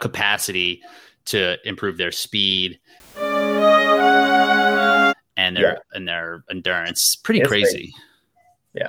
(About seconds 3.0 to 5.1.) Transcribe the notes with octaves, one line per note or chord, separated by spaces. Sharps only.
G#3 C#4 D5
D#5
F#5
F5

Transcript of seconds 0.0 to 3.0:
capacity to improve their speed